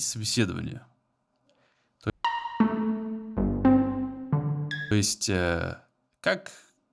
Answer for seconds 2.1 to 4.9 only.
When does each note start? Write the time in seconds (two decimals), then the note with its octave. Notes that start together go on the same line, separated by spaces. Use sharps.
2.24 A#5
2.60 A3
3.37 G1
3.65 C4
4.33 D3
4.71 G#6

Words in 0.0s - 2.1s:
собеседование. То